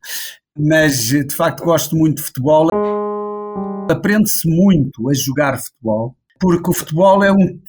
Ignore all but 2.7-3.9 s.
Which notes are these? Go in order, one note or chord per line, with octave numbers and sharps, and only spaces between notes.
G#3
G3